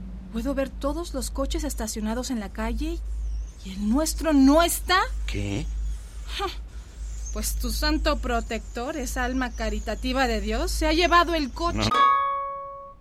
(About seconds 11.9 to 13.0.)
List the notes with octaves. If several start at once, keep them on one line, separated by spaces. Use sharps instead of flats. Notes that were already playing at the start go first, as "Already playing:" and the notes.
C#5 D#6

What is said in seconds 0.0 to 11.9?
puedo ver todos los coches estacionados en la calle y el nuestro no está. ¿Qué? Pues tu santo protector, esa alma caritativa de Dios, se ha llevado el coche.